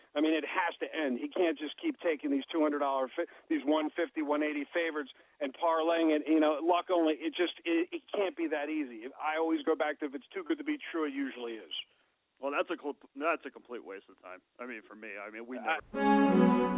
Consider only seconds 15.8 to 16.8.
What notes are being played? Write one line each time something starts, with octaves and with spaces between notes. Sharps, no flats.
G#3 C#4
F#3 B3